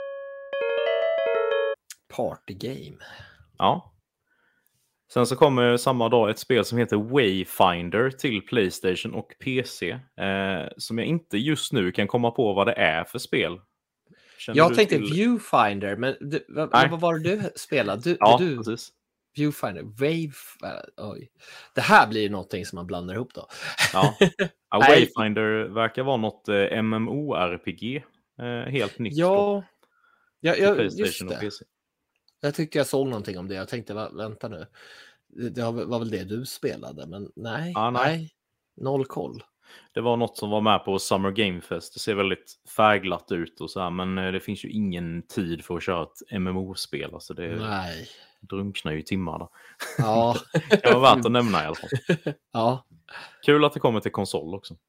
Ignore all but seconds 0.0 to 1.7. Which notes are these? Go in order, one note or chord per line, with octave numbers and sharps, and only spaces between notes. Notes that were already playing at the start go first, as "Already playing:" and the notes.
Already playing: C#5
C#5
A#4
C#5
D5
E5
E5
C#5
A#4
A4
C#5